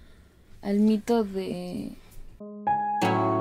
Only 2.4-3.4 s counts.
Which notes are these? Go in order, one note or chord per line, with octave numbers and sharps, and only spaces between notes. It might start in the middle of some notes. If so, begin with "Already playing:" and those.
Already playing: G#3
G#5
A2 F#3 C#4 E4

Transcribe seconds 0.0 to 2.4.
al mito de...